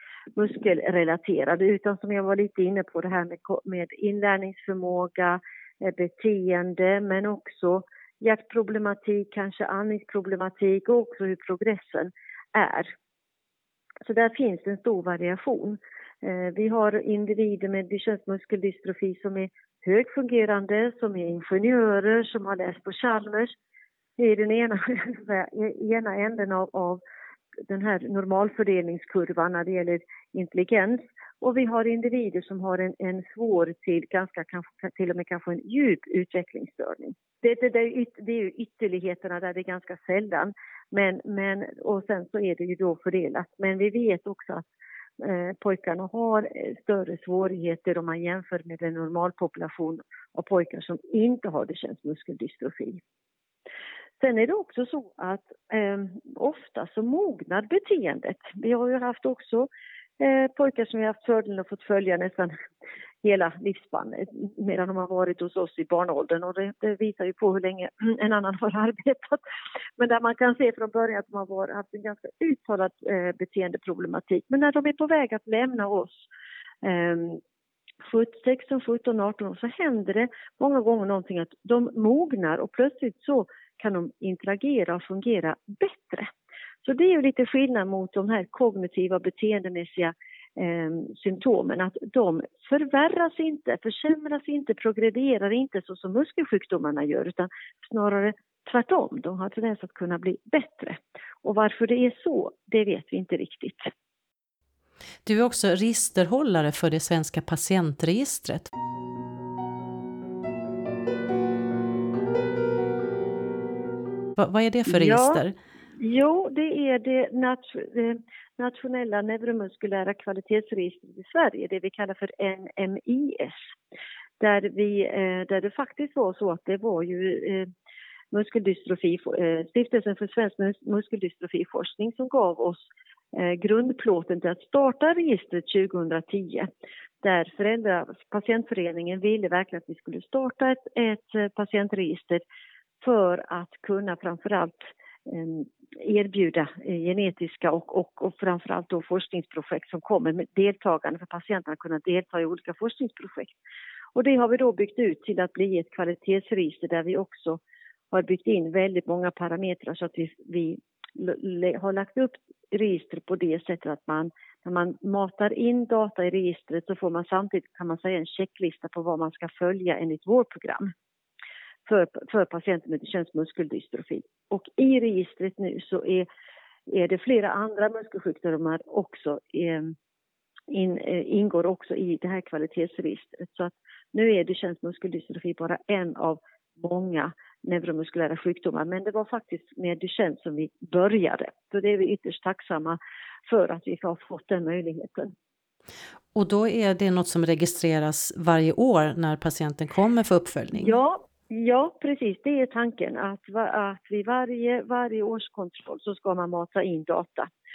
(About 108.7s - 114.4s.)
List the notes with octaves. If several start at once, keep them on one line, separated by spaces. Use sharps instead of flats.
B2 A#5
F#3
B2
F#3
B2 F#5
F#3
B2
F#3
A#2 E5
F#3
A#2 D5
F#3 B4
A#2 F#4
F#3
A#2
F#3
B2 G4
A#4
F#3 B4
B2 A#4
F#3 F#4
B2 G4
F#3
B2
F#3
B2 A#4
F#3 G4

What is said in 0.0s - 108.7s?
muskelrelaterade utan som jag var lite inne på det här med, med inlärningsförmåga, eh, beteende men också hjärtproblematik, kanske andningsproblematik och också hur progressen är. Så där finns en stor variation. Eh, vi har individer med Duchennes som är högfungerande, som är ingenjörer, som har läst på Chalmers. Det är den ena, ena änden av, av den här normalfördelningskurvan när det gäller intelligens. Och vi har individer som har en, en svår till ganska kanske, till och med kanske en djup utvecklingsstörning. Det, det, det, är, det är ju ytterligheterna där det är ganska sällan. Men, men, och sen så är det ju då fördelat. Men vi vet också att eh, pojkarna har eh, större svårigheter om man jämför med en normalpopulation av pojkar som inte har Duchennes muskeldystrofi. Sen är det också så att eh, ofta så mognar beteendet. Vi har ju haft också eh, pojkar som vi haft fördelen att fått följa nästan hela livsspannet medan de har varit hos oss i barnåldern och det, det, visar ju på hur länge en annan har arbetat. Men där man kan se från början att de har haft en ganska uttalad eh, beteendeproblematik. Men när de är på väg att lämna oss eh, 16, 17, 18 år så händer det många gånger någonting att de mognar och plötsligt så kan de interagera och fungera bättre. Så det är ju lite skillnad mot de här kognitiva beteendemässiga eh, symptomen, att de förvärras inte, försämras inte, progrederar inte så som muskelsjukdomarna gör, utan snarare tvärtom. De har tendens att kunna bli bättre. Och varför det är så, det vet vi inte riktigt. Du är också registerhållare för det svenska patientregistret.